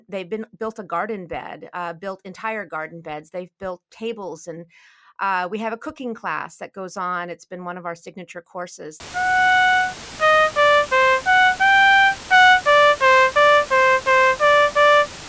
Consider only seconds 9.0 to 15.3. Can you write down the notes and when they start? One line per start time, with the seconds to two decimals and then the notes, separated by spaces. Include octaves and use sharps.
9.16 F#5
10.21 D#5
10.57 D5
10.92 C5
11.27 F#5
11.62 G5
12.32 F#5
12.67 D5
13.02 C5
13.36 D5
13.72 C5
14.07 C5
14.41 D5
14.76 D5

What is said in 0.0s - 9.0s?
They've been built a garden bed, uh, built entire garden beds. They've built tables and uh, we have a cooking class that goes on. It's been one of our signature courses.